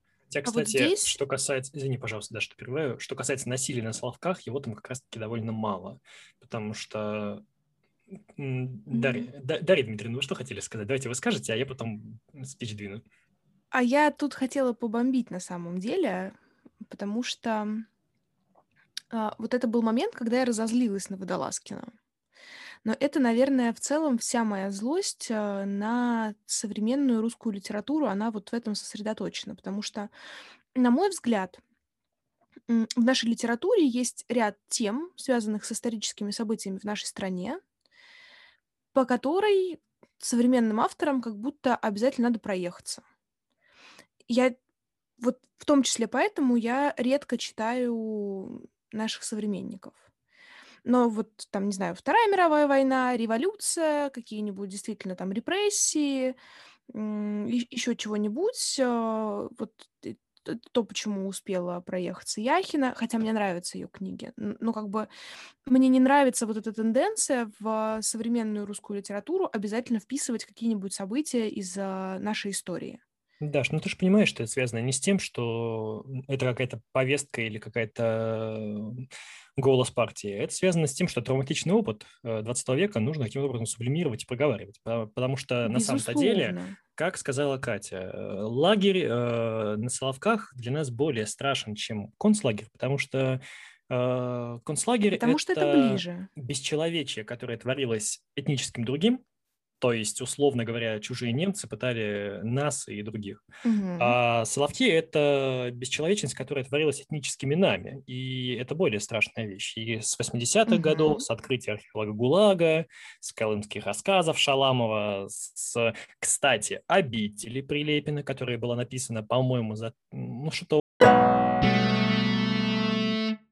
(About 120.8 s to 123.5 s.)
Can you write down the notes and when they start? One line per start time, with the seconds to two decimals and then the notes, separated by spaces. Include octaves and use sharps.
121.01 B1 G#2 B4 C#5 F#5
121.62 B2 G3 A3